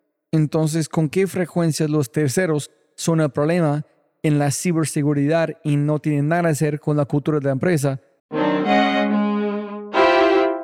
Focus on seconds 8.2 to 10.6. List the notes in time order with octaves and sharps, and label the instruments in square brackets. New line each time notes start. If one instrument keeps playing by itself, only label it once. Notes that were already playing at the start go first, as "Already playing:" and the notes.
[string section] D#3 F#3 C4 D4
G#3 C#4 D#5 F#5
G#3
E4 F4 G4 C5 E5 G5